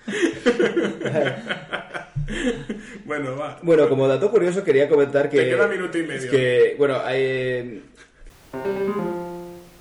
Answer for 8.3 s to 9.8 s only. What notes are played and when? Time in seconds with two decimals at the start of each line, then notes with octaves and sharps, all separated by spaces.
8.53 C3
8.65 G3
8.76 G3
8.87 G#3
8.99 F3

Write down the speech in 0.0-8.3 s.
bueno, va. Bueno, como dato curioso quería comentar que... Te queda minuto y medio. que, bueno, hay,